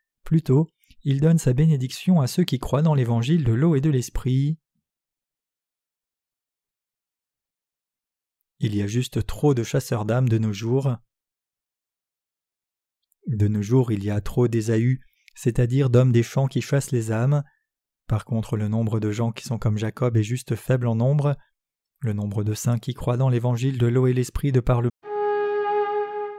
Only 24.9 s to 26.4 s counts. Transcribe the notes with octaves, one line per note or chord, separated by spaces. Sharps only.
G#4